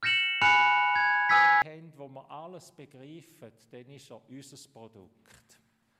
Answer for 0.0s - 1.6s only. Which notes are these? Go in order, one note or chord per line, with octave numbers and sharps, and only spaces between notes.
F6 G6 A#6 C#7 E7 F#7
G#5 B5 F6 F#6 C#7 F7
G#6
G#5 D#6 E6 G#6 B6